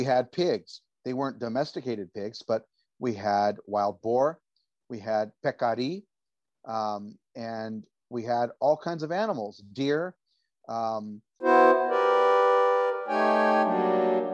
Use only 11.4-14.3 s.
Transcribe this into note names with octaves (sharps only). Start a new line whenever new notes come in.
B3 E4 F#4 C5
G4 A#4 B4 D5
A3 D#4 G4 C#5 G5 G#5
F#3 G3 A#3 D4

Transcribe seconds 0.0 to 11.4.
had pigs. They weren't domesticated pigs, but we had wild boar, we had peccary, um, and we had all kinds of animals, deer, um,